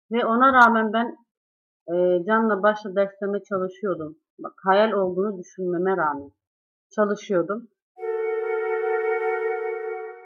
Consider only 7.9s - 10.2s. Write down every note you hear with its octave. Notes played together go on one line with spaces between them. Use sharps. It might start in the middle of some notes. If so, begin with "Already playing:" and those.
F#4 A4 A#4 F#5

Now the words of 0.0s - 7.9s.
Ve ona rağmen ben e, canla başla derslerime çalışıyordum. Bak hayal olduğunu düşünmeme rağmen çalışıyordum.